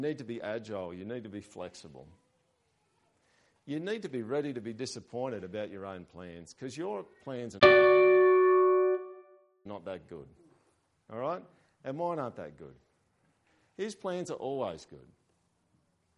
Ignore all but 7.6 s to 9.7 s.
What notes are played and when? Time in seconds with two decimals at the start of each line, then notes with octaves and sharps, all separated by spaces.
7.63 F#4 D5